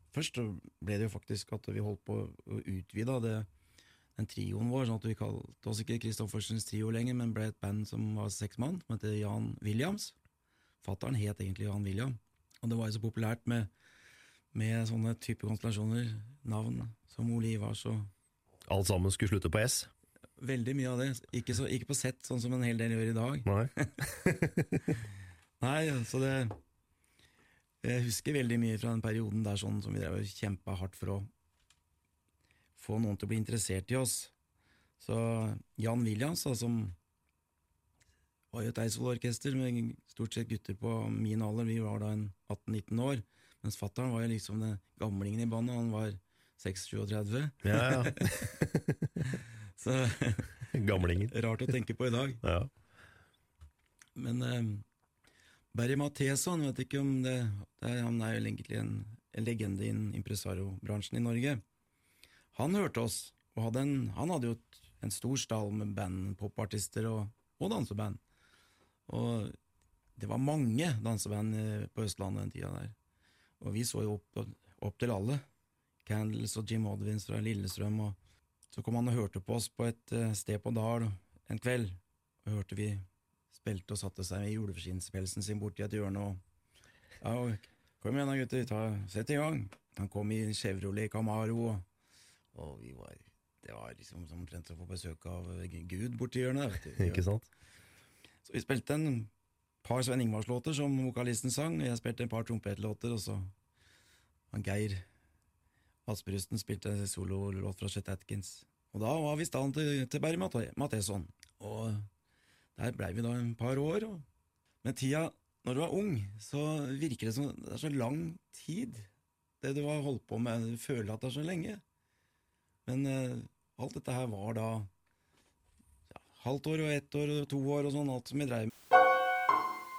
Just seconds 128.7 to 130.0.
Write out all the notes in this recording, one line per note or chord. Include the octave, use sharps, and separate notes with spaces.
C5 F#5 C#6
C6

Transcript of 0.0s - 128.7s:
Først ble det jo faktisk at vi holdt på å utvide det, den trioen vår, sånn at vi kalte oss ikke Christoffersens trio lenger, men ble et band som var seks mann, som heter Jan Williams. Fattern het egentlig Jan William, og det var jo så populært med, med sånne type konstellasjoner, navn som Ole Ivars og Alt sammen skulle slutte på S? Veldig mye av det. Ikke, så, ikke på sett, sånn som en hel del gjør i dag. Nei. Nei, så det Jeg husker veldig mye fra den perioden der sånn som vi drev og kjempa hardt for å få noen til å bli interessert i oss. Så Jan Williams, da, som var jo et Eidsvoll-orkester med stort sett gutter på min alder, vi var da en 18-19 år, mens fattern var jo liksom den gamlingen i bandet, han var 36-37. Ja, ja. Så Gamlingen. rart å tenke på i dag. Ja. Men eh, Barry Matheson, vet ikke om det, det er, Han er jo egentlig en, en legende innen impresario-bransjen i Norge. Han hørte oss, og hadde en, han hadde jo en stor stall med band, popartister og, og danseband. Og det var mange danseband eh, på Østlandet den tida der. Og vi så jo opp, opp til alle. Candles og Jim Odvins fra Lillestrøm. Og så kom han og hørte på oss på et eh, sted på Dal en kveld. Og hørte vi spilte og satte seg i ulveskinspelsen sin borti et hjørne og Ja, kom igjen da, gutter, sett i gang. Han kom i Chevrolet Camaro, og, og vi var Det var liksom som omtrent å få besøk av Gud borti hjørnet. Ikke sant? Så vi spilte en par Sven Ingvars-låter som vokalisten sang, og jeg spilte en par trompetlåter, og så han Geir Asperusten spilte sololåt fra Chet Atkins. Og da var vi stallen til, til Berry Matheson. Og der blei vi da en par år. Og... Men tida, når du er ung, så virker det som det er så lang tid, det du har holdt på med. Du føler at det er så lenge. Men eh, alt dette her var da ja, halvt år og ett år og to år og sånn, alt som jeg dreiv